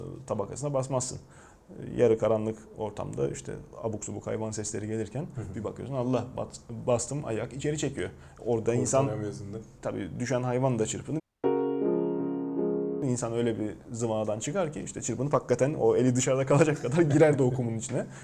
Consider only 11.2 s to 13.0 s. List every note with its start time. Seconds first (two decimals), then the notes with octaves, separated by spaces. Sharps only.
11.44 C#3 F#4 A#4
11.81 F3 G#3
12.19 C#3
12.56 F3 G#3